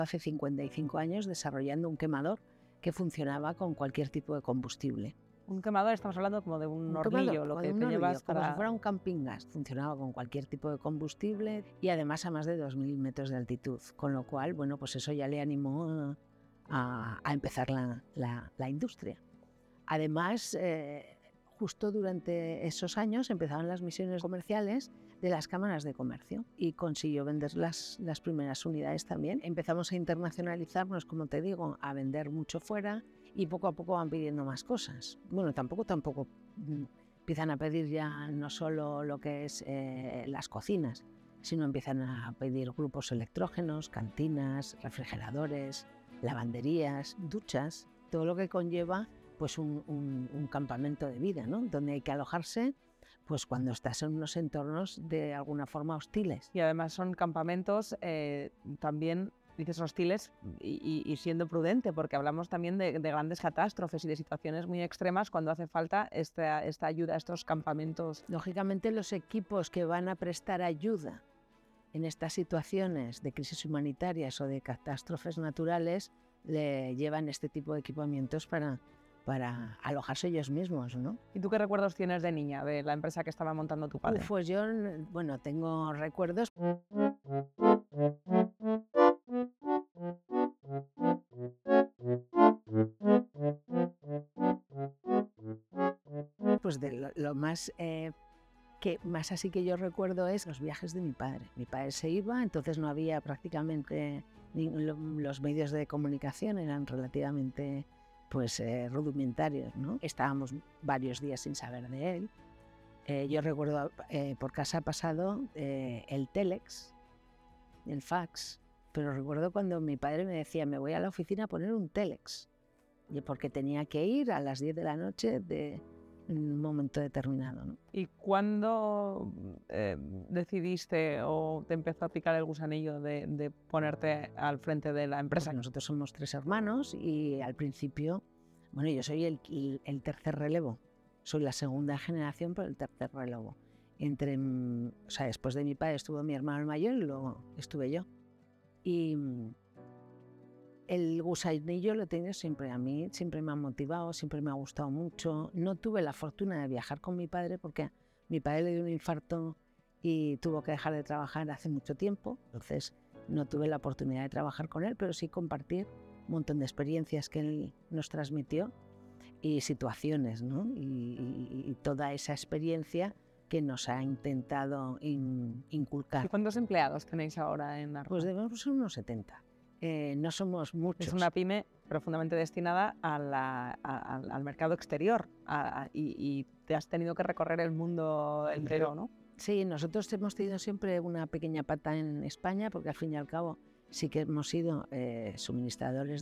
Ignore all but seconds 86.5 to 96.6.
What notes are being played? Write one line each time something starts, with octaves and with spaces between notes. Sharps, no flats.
F3
G#3 C#4
C#3
G#3 B3 F4 A4
D3
F#3 A3
A3
D4 F4 B4 D5
B3
D4 F#4
F3
B3 D4 F#4
C#3
F3 B3 D4
B2
A3 C#4 F#4 C#5
B2
A3 D4 F4
A2
G#3 B3
D3
F3 B3
D3
F#3 B3 D4
C#3
G#3 B3 F#4
A2
F#3 C#4 G#4 C#5
D3
G#3 B3